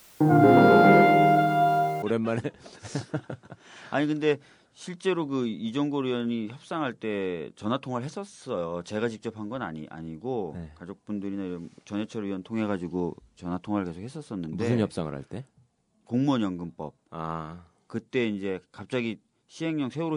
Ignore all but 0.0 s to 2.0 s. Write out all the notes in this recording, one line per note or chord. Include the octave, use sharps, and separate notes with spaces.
D#3
A#2 D3 F5
G#3 C4
G3 A#3
F3 G#3
D#3 G3
F5